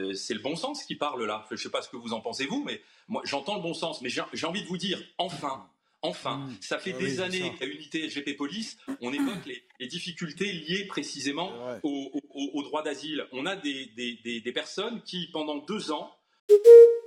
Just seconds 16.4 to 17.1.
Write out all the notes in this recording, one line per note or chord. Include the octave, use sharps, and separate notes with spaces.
G#4
A#4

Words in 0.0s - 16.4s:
c'est le bon sens qui parle là. Je ne sais pas ce que vous en pensez vous, mais moi j'entends le bon sens. Mais j'ai envie de vous dire, enfin, Enfin, mmh. ça fait ah des années qu'à Unité SGP Police, on évoque les, difficultés liées précisément au, droit d'asile. On a des, personnes qui, pendant deux ans,